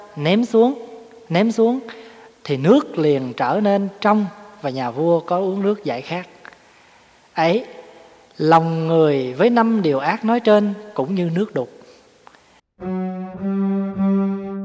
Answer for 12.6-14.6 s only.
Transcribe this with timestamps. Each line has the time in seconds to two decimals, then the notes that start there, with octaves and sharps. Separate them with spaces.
12.80 F#3
13.39 G3
13.95 G3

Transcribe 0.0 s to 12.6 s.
ném xuống ném xuống thì nước liền trở nên trong và nhà vua có uống nước giải khát. Ấy, lòng người với năm điều ác nói trên cũng như nước đục.